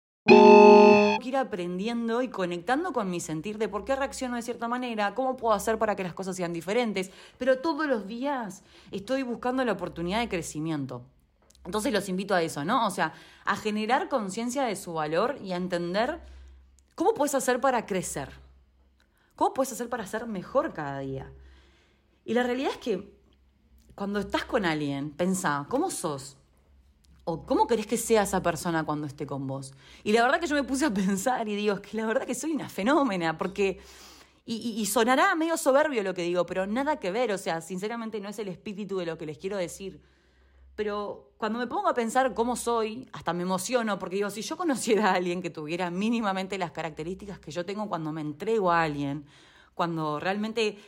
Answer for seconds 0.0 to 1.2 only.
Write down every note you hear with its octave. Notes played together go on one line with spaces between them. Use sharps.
G#3 A#3 F#4 G#4 G#5 A5